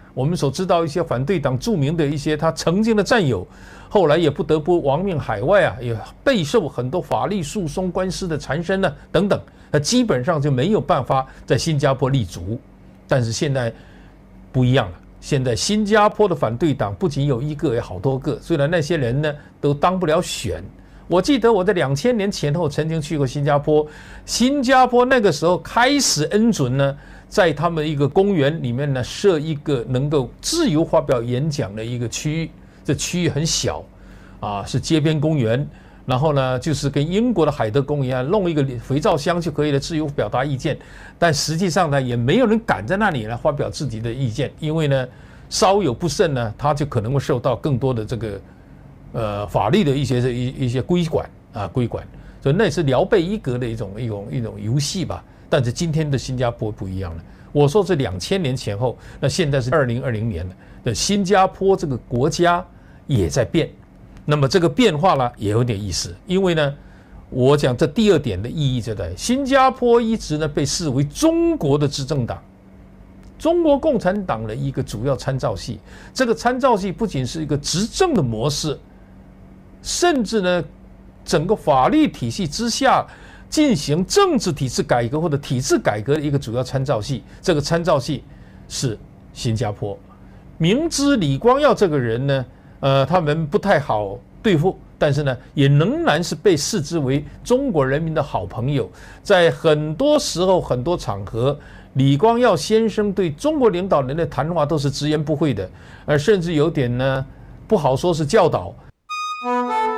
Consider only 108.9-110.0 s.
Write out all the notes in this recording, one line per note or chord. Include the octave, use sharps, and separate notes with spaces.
D#6
B3
A4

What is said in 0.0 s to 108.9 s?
我们所知道一些反对党著名的一些他曾经的战友，后来也不得不亡命海外啊，也备受很多法律诉讼官司的缠身呢，等等，那基本上就没有办法在新加坡立足。但是现在不一样了，现在新加坡的反对党不仅有一个，有好多个。虽然那些人呢都当不了选，我记得我在两千年前后曾经去过新加坡，新加坡那个时候开始恩准呢。在他们一个公园里面呢，设一个能够自由发表演讲的一个区域。这区域很小，啊，是街边公园。然后呢，就是跟英国的海德公一样，弄一个肥皂箱就可以了，自由表达意见。但实际上呢，也没有人敢在那里来发表自己的意见，因为呢，稍有不慎呢，他就可能会受到更多的这个呃法律的一些一一些规管啊规管。所以那是聊备一格的一种一种一种游戏吧。但是今天的新加坡不一样了。我说是两千年前后，那现在是二零二零年了。的新加坡这个国家也在变。那么这个变化呢，也有点意思。因为呢，我讲这第二点的意义就在新加坡一直呢被视为中国的执政党，中国共产党的一个主要参照系。这个参照系不仅是一个执政的模式，甚至呢，整个法律体系之下。进行政治体制改革或者体制改革的一个主要参照系，这个参照系是新加坡。明知李光耀这个人呢，呃，他们不太好对付，但是呢，也仍然是被视之为中国人民的好朋友。在很多时候、很多场合，李光耀先生对中国领导人的谈话都是直言不讳的，而甚至有点呢，不好说是教导，